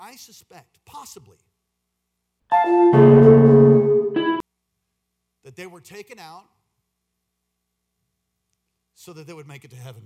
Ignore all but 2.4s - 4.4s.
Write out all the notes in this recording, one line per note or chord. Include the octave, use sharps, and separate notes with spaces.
F5 A5
F4
C#3 A3 A#3 G#4
A4
G#4
E4